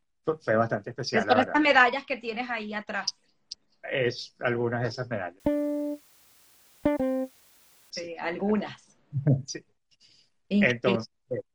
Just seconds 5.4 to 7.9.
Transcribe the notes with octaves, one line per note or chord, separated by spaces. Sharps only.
D4
D4
C4